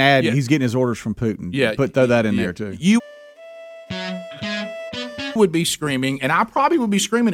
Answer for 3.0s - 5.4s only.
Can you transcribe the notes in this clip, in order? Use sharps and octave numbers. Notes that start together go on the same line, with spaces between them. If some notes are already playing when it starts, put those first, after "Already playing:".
Already playing: D5
E5
F#3 E5
G#3 E5
B3 D5
C#4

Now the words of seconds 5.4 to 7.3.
would be screaming, and I probably would be screaming